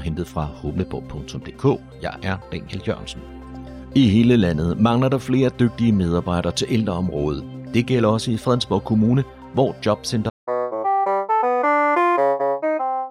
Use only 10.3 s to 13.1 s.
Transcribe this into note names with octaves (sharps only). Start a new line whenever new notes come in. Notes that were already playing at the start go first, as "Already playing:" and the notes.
B2
A2
G4
G3
A4
B3
D4
F4
C#3
C#3
D#4
C4